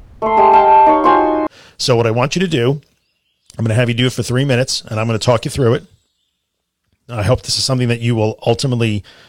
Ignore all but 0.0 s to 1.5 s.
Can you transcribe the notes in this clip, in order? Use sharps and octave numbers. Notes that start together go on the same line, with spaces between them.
A3 C6
G#3 G4 G#4
F5 G5 A5
D#4 C#5
F4 F#4 C5 G#5